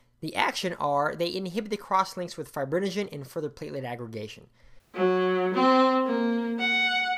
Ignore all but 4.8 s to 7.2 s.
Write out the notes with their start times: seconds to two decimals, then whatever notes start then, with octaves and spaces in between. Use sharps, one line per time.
4.95 F#3
5.54 C4
6.06 A#3
6.59 F#5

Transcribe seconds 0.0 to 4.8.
The action are they inhibit the cross links with fibrinogen and further platelet aggregation.